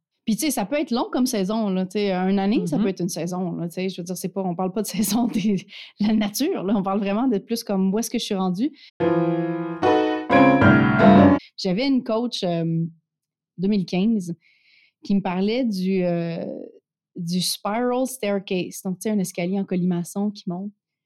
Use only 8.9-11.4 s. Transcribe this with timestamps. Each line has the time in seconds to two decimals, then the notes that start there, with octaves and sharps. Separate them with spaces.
9.00 E3 F3
9.82 D#4 F#4 A4 B4
10.30 C#2 C#3 C4 C#4 G#6 D7
10.61 C2 A2 D3 F6 G6
10.99 C#2 G2 A3 B3 E5
11.15 F#2 C#4 D4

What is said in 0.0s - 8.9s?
Puis, tu sais, ça peut être long comme saison, là. Tu sais, une année, ça mm-hmm. peut être une saison, là. Tu sais, je veux dire, c'est pas, on parle pas de saison de la nature, là. On parle vraiment de plus comme où est-ce que je suis rendue.